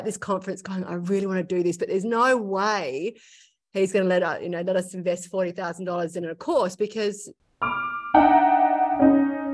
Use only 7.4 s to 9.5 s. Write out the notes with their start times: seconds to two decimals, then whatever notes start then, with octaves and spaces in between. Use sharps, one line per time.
7.62 D6 F6
8.14 D4 D#4 E5 F#5 G5 A#5
8.99 C#4 D#4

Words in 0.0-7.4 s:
this conference going i really want to do this but there's no way he's going to let us you know let us invest $40000 in a course because